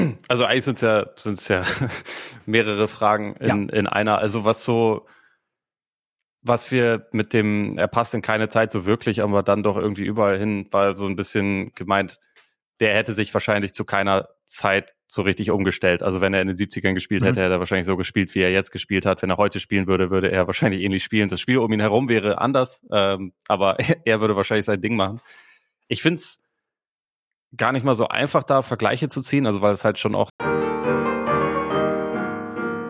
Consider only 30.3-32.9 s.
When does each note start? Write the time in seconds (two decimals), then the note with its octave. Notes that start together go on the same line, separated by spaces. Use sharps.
30.40 D#2 D#3 G3 A#3 A#4
30.61 A4
30.84 D#2 D#3 G3 A#3 B4
31.05 C5
31.26 D#2 D#3 G3 A#3 D5
31.41 C#5
31.55 C#5
31.70 D#2 D#3 G3 A#3 D#5
32.13 G#2 F3 A#3
32.56 G#2 F3 A#3